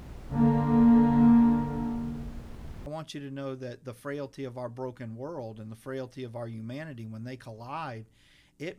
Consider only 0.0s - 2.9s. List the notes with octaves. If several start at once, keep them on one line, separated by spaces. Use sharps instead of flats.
D3 A#3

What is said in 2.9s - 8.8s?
want you to know that the frailty of our broken world and the frailty of our humanity, when they collide, it